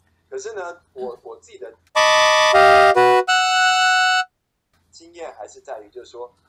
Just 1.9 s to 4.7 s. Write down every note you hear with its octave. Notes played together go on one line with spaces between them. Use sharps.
D#5 A5 B5 C#6 D6
G4 D#5 F5
F#4 B4
F#5 E6 F#6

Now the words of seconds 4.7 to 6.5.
经验还是在于，就是说，